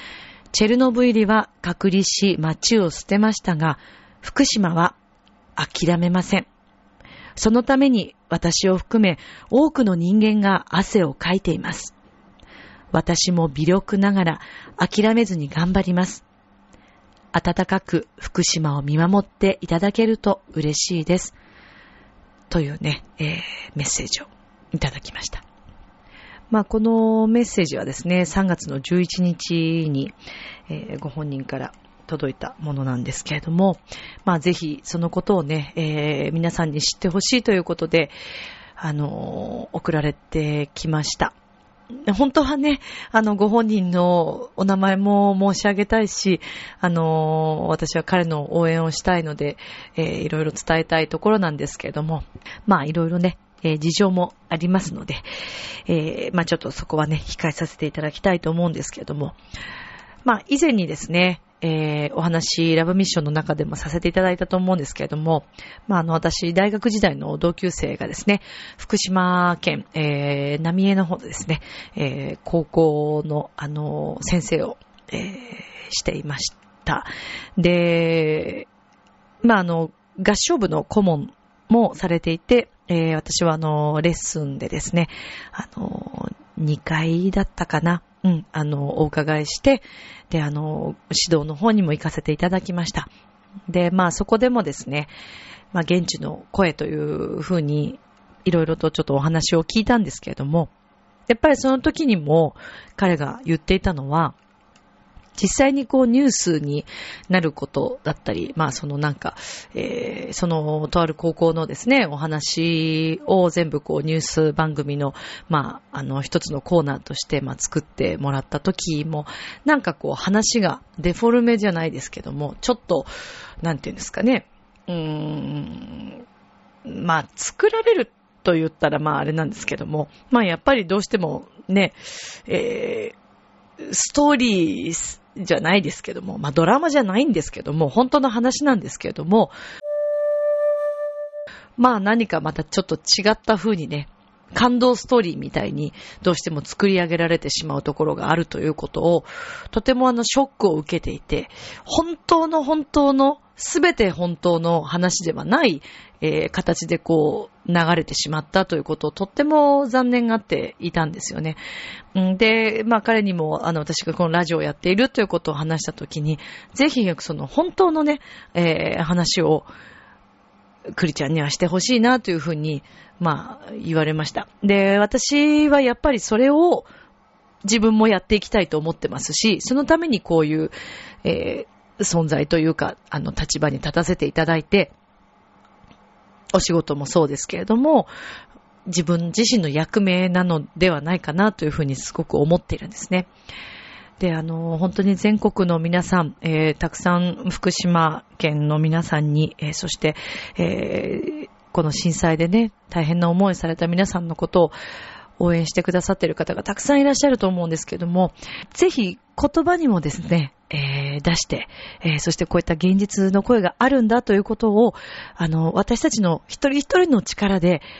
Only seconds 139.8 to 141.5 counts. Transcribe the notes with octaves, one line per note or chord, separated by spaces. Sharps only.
D5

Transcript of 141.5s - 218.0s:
まあ何かまたちょっと違った風にね、感動ストーリーみたいにどうしても作り上げられてしまうところがあるということを、とてもあのショックを受けていて、本当の本当の、すべて本当の話ではない、えー、形でこう流れてしまったということをとっても残念がっていたんですよね。で、まあ彼にもあの私がこのラジオをやっているということを話したときに、ぜひその本当のね、えー、話をクリちゃんにはしてほしいなというふうに、まあ、言われました。で、私はやっぱりそれを自分もやっていきたいと思ってますし、そのためにこういう、えー、存在というか、あの、立場に立たせていただいて、お仕事もそうですけれども、自分自身の役目なのではないかなというふうにすごく思っているんですね。で、あの、本当に全国の皆さん、えー、たくさん福島県の皆さんに、えー、そして、えー、この震災でね、大変な思いされた皆さんのことを応援してくださっている方がたくさんいらっしゃると思うんですけども、ぜひ言葉にもですね、えー、出して、えー、そしてこういった現実の声があるんだということを、あの、私たちの一人一人の力で